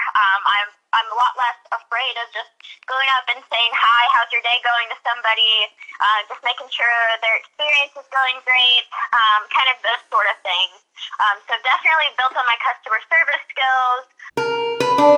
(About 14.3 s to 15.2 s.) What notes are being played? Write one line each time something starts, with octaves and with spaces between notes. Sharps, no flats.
A#4
B4
D4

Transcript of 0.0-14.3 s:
Um, I'm I'm a lot less afraid of just going up and saying hi, how's your day going to somebody, uh, just making sure their experience is going great, um, kind of those sort of things. Um, so definitely built on my customer service skills